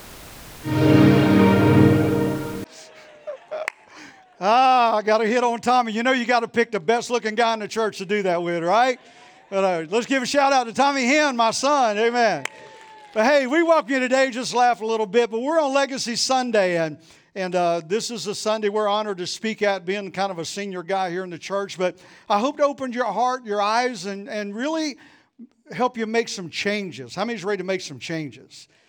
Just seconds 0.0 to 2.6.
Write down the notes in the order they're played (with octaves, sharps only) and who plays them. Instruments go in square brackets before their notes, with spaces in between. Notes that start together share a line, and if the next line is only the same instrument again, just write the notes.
[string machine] G2 A#2 C#3 D#4 A#4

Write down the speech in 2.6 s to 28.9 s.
Ah, I got to hit on Tommy. You know, you got to pick the best looking guy in the church to do that with, right? But uh, let's give a shout out to Tommy Hinn, my son. Amen. But hey, we welcome you today. Just laugh a little bit. But we're on Legacy Sunday, and and uh, this is a Sunday we're honored to speak at, being kind of a senior guy here in the church. But I hope to open your heart, your eyes, and and really help you make some changes. How many's ready to make some changes